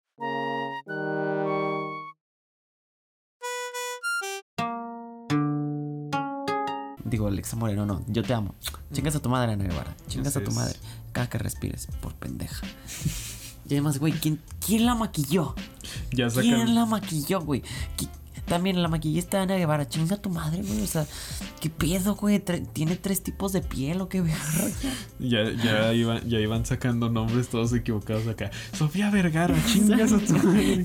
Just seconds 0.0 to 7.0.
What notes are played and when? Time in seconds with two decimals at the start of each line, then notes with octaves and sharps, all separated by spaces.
0.20 C#3 A#3 A#5
0.89 D#3 G3 F#6
1.45 C#6
3.43 B4
3.73 B4
4.03 F6
4.22 G4
4.58 A#3
5.30 D3
6.13 C#4
6.48 G#4
6.67 A#5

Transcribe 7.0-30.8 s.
Digo, Alexa Moreno, no. Yo te amo. Chingas a tu madre, Ana Guevara. Chingas a tu madre. Cada que respires, por pendeja. Y además, güey, ¿quién, ¿quién la maquilló? Ya sacan. ¿Quién la maquilló, güey? ¿Qui- También la maquillista Ana Guevara. Chinga tu madre, güey. O sea, ¿qué pedo, güey? ¿Tiene tres tipos de piel o qué verga? Ya, ya, iban, ya iban sacando nombres todos equivocados acá. Sofía Vergara, chingas a tu madre.